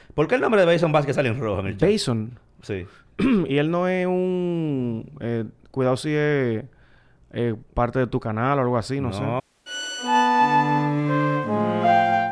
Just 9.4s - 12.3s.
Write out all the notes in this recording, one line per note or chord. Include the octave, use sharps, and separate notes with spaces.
F#6
B3 A5
D3
C5
A2 F3 G#3
F5 G5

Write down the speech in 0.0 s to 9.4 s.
¿Por qué el nombre de Bason Vázquez sale en rojo en el chat? Bason. Sí. y él no es un... eh, cuidado si es eh, parte de tu canal o algo así, no, sé.